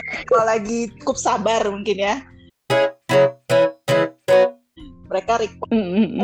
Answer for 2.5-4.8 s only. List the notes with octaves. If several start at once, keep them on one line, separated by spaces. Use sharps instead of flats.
G#3 C#4 E4 G#4
C#3 F#3 E4
E3 C#4 E4
C#3 E3 G#3 E4
F#3 B3 F#4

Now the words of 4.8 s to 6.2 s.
mereka request Mm-mm.